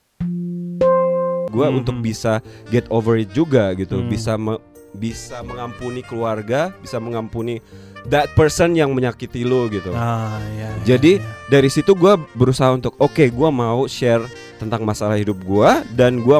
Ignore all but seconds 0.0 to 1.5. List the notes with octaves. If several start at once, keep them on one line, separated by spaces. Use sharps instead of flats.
F3
C5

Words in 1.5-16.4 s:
gua Mhm. untuk bisa get over it juga gitu Hmm. bisa me- bisa mengampuni keluarga bisa mengampuni that person yang menyakiti lo gitu Ah, ya, ya, Jadi, ya. dari situ gua berusaha untuk oke gua mau share tentang masalah hidup gua dan gua